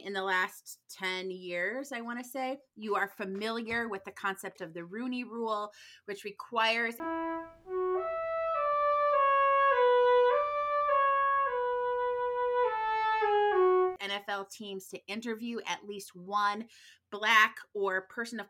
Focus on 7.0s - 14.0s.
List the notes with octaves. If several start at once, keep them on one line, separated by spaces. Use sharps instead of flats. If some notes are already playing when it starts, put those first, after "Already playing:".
Already playing: E4
F#4
E5
D5
C#5
B4
D5
C#5
B4
A4
G#4
F#4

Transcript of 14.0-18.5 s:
NFL teams to interview at least one black or person of